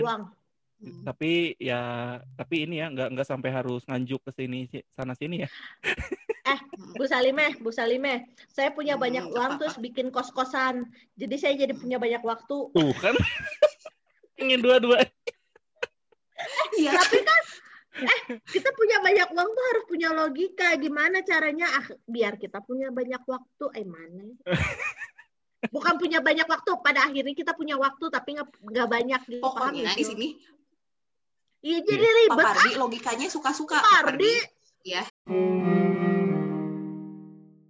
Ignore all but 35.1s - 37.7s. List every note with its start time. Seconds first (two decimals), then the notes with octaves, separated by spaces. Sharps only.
35.28 F#3 G#3
35.61 F3 G3
35.95 F3 G3
36.28 D#3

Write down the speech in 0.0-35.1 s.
uang. Hmm. Tapi ya tapi ini ya nggak nggak sampai harus nganjuk ke sini si- sana sini ya. Bu Salimeh, Bu Salimeh, saya punya Hmm, banyak uang terus bikin kos-kosan. Jadi saya jadi punya banyak waktu. Tuh kan. Ingin dua-dua. Iya. Tapi kan eh kita punya banyak uang tuh harus punya logika gimana caranya ah biar kita punya banyak waktu eh mana bukan punya banyak waktu pada akhirnya kita punya waktu tapi nggak banyak gitu paham Pokoknya di gitu? sini iya jadi Pak ribet Pardi logikanya suka-suka. Pak Pak Pardi Ya.